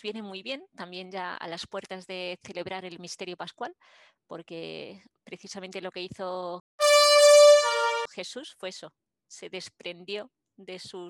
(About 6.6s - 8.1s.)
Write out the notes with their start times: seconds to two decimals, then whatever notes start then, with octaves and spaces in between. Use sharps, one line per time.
6.81 D5
7.18 D5
7.64 A#4